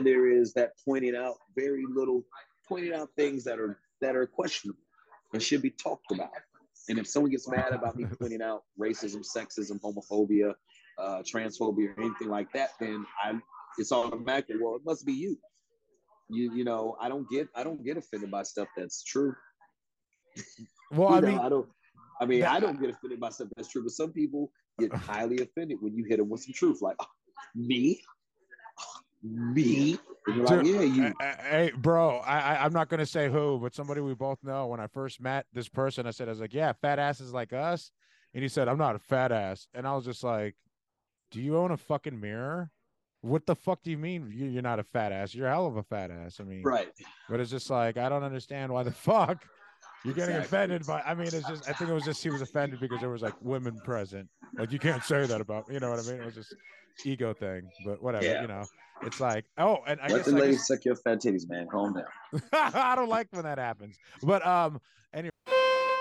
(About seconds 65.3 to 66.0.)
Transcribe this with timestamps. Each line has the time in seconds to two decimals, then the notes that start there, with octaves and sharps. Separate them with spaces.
65.49 C5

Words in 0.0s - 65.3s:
there is that pointing out very little, pointing out things that are that are questionable and should be talked about. And if someone gets mad about me pointing out racism, sexism, homophobia, uh, transphobia, or anything like that, then I it's automatically well, it must be you. You you know, I don't get I don't get offended by stuff that's true. Well, I know, mean, I don't. I mean, that- I don't get offended by stuff that's true, but some people get highly offended when you hit them with some truth, like "Oh, me, me. You're like, yeah, you. Hey, bro, I, I I'm not gonna say who, but somebody we both know. When I first met this person, I said, I was like, yeah, fat asses like us, and he said, I'm not a fat ass, and I was just like, do you own a fucking mirror? What the fuck do you mean you- you're not a fat ass? You're a hell of a fat ass. I mean, Right. but it's just like I don't understand why the fuck you're getting Exactly. offended by. I mean, it's just I think it was just he was offended because there was like women present. Like you can't say that about you know what I mean? It was just ego thing, but whatever. Yeah. You know, it's like oh, and I Let guess, the I ladies guess suck your fat titties, man. Calm down. I don't like when that happens. But um, any